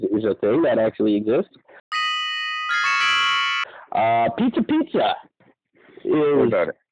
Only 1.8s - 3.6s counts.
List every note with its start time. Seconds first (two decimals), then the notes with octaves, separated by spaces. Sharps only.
1.92 D#6 A#6 B6 D#7 F#7
2.69 F6 G#6 A6 C7
2.84 C#6 A6 C#7 E7
3.00 D#6 E6 G#6 B6 D7 F#7